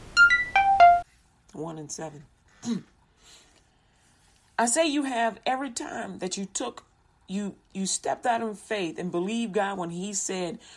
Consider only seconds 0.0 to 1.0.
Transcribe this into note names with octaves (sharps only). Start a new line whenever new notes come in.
F6
B6
G5
F5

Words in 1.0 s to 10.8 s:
1 and 7. I say you have every time that you took you you stepped out in faith and believed God when he said,